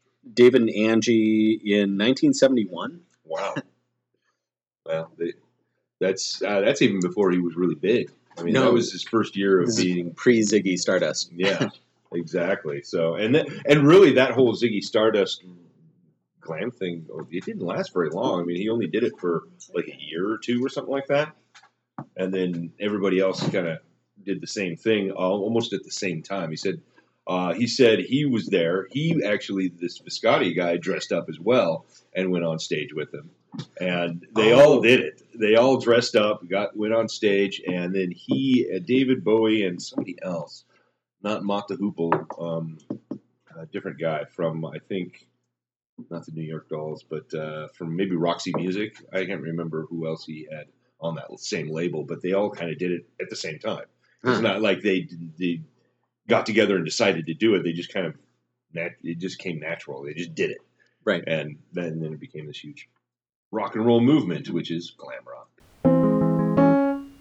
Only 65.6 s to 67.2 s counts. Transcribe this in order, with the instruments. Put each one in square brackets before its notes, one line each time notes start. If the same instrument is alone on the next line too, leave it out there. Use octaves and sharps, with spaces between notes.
[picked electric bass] E3 [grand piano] C4
[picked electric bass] G#3
E3
G#3
[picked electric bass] E3 [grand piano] C#4